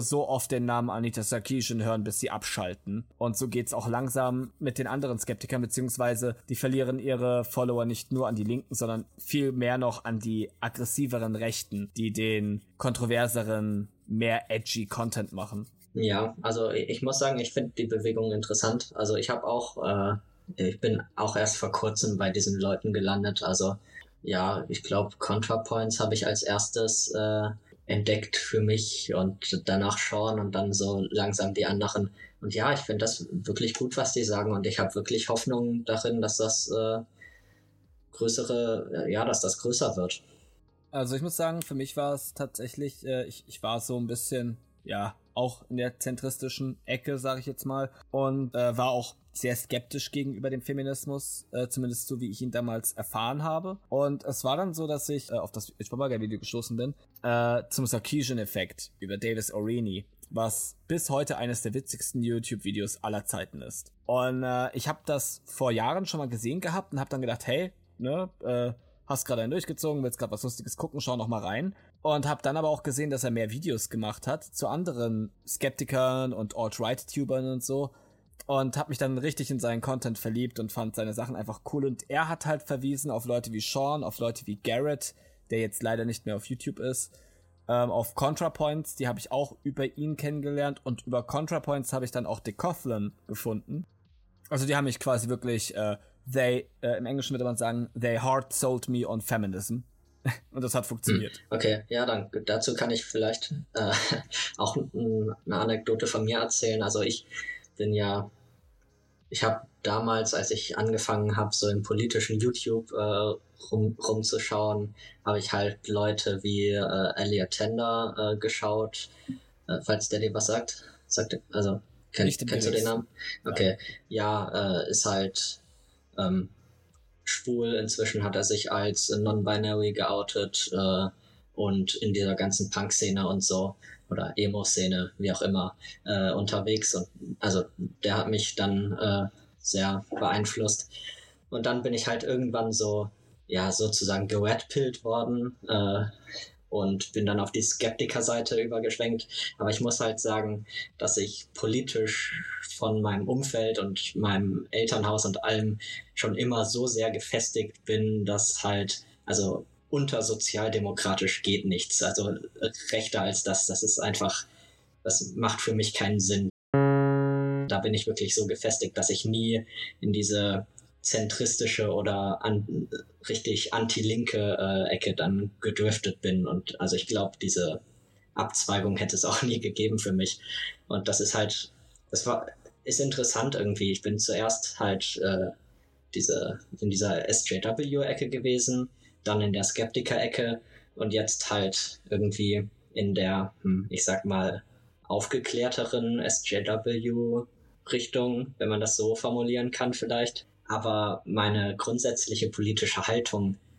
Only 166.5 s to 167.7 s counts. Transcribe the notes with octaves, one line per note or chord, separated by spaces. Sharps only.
C#3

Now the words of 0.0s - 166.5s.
so oft den Namen Anita Sarkeesian hören, bis sie abschalten. Und so geht's auch langsam mit den anderen Skeptikern, beziehungsweise die verlieren ihre Follower nicht nur an die Linken, sondern viel mehr noch an die aggressiveren Rechten, die den kontroverseren, mehr edgy Content machen. Ja, also ich muss sagen, ich finde die Bewegung interessant. Also ich habe auch, äh, ich bin auch erst vor kurzem bei diesen Leuten gelandet. Also ja, ich glaube, ContraPoints habe ich als erstes äh, entdeckt für mich und danach Sean und dann so langsam die anderen. Und ja, ich finde das wirklich gut, was die sagen und ich habe wirklich Hoffnung darin, dass das äh, größere, ja, dass das größer wird. Also ich muss sagen, für mich war es tatsächlich, äh, ich, ich war so ein bisschen, ja, auch in der zentristischen Ecke, sage ich jetzt mal, und äh, war auch sehr skeptisch gegenüber dem Feminismus, äh, zumindest so wie ich ihn damals erfahren habe. Und es war dann so, dass ich äh, auf das Schwabberger-Video gestoßen bin, äh, zum Sarkeesian-Effekt über Davis O'Reilly, was bis heute eines der witzigsten YouTube-Videos aller Zeiten ist. Und äh, ich habe das vor Jahren schon mal gesehen gehabt und habe dann gedacht, hey, ne, äh, hast gerade einen durchgezogen, willst gerade was Lustiges gucken, schau noch mal rein. Und habe dann aber auch gesehen, dass er mehr Videos gemacht hat zu anderen Skeptikern und Alt-Right-Tubern und so und habe mich dann richtig in seinen Content verliebt und fand seine Sachen einfach cool. Und er hat halt verwiesen auf Leute wie Sean, auf Leute wie Garrett, der jetzt leider nicht mehr auf YouTube ist, ähm, auf ContraPoints, die habe ich auch über ihn kennengelernt und über ContraPoints habe ich dann auch Decathlon gefunden. Also die haben mich quasi wirklich, äh, they, äh, im Englischen würde man sagen, they hard sold me on feminism. Und das hat funktioniert. Okay, ja, dann dazu kann ich vielleicht äh, auch eine Anekdote von mir erzählen. Also ich bin ja, ich habe damals, als ich angefangen habe, so im politischen YouTube äh, rum, rumzuschauen, habe ich halt Leute wie äh, Elliot Tender äh, geschaut, äh, falls der dir was sagt. sagt also kenn, kennst du den Namen? Okay, ja, ja äh, ist halt ähm, schwul. Inzwischen hat er sich als non-binary geoutet äh, und in dieser ganzen Punk-Szene und so oder Emo-Szene, wie auch immer, äh, unterwegs. Und also der hat mich dann äh, sehr beeinflusst. Und dann bin ich halt irgendwann so, ja, sozusagen geredpillt worden äh, und bin dann auf die Skeptiker-Seite übergeschwenkt. Aber ich muss halt sagen, dass ich politisch von meinem Umfeld und meinem Elternhaus und allem schon immer so sehr gefestigt bin, dass halt, also unter sozialdemokratisch geht nichts. Also rechter als das, das ist einfach, das macht für mich keinen Sinn.